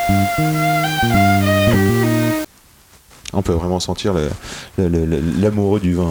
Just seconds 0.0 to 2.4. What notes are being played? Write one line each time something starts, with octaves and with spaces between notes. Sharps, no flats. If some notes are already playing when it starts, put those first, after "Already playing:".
Already playing: F5
G2
D#3
F5
G5
A#2
G2 F5
D#5
A#2
G2 G4
A#2
D#4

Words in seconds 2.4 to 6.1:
On peut vraiment sentir l'amoureux du vin.